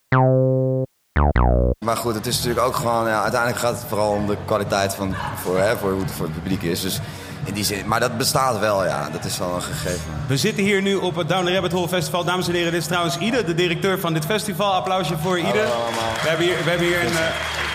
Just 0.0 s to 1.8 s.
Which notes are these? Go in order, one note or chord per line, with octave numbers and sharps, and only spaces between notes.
C3
D2
B1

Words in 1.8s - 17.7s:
Maar goed, het is natuurlijk ook gewoon... Ja, uiteindelijk gaat het vooral om de kwaliteit van, voor, hè, voor hoe het voor het publiek is. Dus in die zin... Maar dat bestaat wel, ja. Dat is wel een gegeven. We zitten hier nu op het Down the Rabbit Hole Festival. Dames en heren, dit is trouwens Ide, de directeur van dit festival. Applausje voor Ide. We hebben hier, we hebben hier een... eh,